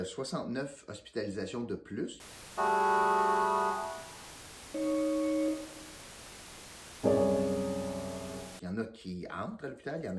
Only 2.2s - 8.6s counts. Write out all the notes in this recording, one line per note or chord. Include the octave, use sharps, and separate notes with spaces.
G3 A3 F#4 G#4
D#4 C#5
C2 F#2 G#4 C#5 D5